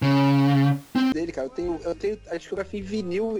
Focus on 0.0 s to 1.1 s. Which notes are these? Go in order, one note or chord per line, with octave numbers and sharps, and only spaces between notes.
C#3
C4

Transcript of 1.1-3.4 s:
dele, cara. Eu tenho, eu tenho a discografia em vinil